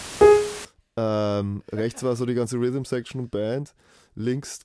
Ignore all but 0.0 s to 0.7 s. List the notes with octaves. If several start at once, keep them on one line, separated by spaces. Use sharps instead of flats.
G#4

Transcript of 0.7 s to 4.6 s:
Ähm, rechts war so die ganze Rhythm-Section und Band. Links,